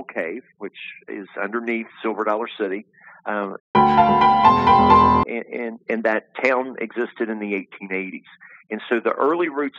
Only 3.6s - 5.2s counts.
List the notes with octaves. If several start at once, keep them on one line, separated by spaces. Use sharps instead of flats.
D2 G5 B5
F5 A5
D2
G5 B5
E1 A5 C6
G5 B5
E1
A5 C6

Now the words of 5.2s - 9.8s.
and, and, and that town existed in the 1880s. And so the early roots